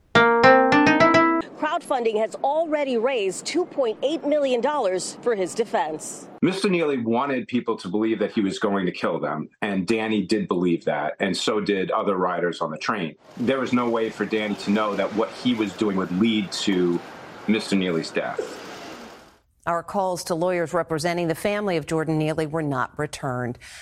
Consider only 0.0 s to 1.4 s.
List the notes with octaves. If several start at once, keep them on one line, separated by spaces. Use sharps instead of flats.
A#3
C4
D4
D#4
E4
E4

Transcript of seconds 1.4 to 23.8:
Crowdfunding has already raised $2.8 million for his defense. Mr. Neely wanted people to believe that he was going to kill them, and Danny did believe that, and so did other riders on the train. There was no way for Danny to know that what he was doing would lead to Mr. Neely's death. Our calls to lawyers representing the family of Jordan Neely were not returned.